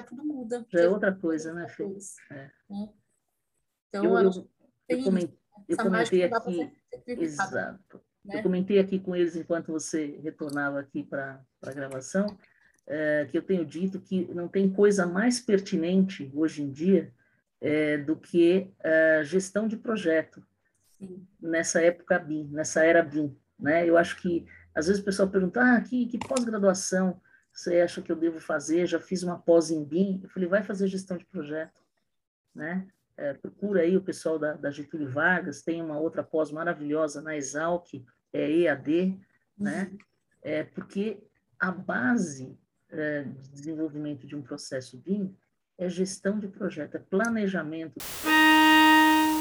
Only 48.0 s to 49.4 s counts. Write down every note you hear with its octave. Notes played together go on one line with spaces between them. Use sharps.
D#4 A#5